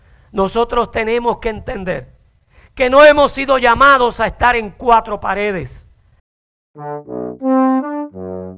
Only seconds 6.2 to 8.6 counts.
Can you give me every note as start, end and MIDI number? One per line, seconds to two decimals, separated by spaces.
6.77 6.95 50
7.06 7.30 35
7.42 7.80 60
7.81 8.02 62
8.13 8.52 42